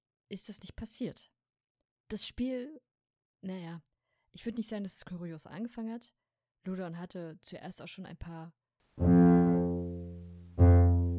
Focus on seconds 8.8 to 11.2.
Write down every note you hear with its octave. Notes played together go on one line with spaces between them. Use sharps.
F2
F2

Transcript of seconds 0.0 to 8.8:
ist das nicht passiert. Das Spiel, naja, ich würde nicht sagen, dass es kurios angefangen hat. Ludon hatte zuerst auch schon ein paar